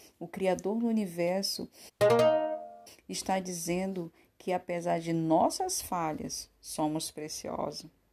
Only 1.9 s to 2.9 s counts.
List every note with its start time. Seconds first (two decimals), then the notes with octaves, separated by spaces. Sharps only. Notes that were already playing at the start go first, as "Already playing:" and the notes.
2.01 G#3
2.10 A#3
2.19 D#4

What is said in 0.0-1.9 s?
O Criador do universo